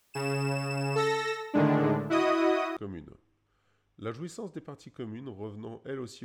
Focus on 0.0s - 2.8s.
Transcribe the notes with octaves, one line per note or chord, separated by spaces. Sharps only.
C#3 E7
A4 E6 A#6
A2 D3 D#3 G#3 D4
E4 F#4 D#5 D#6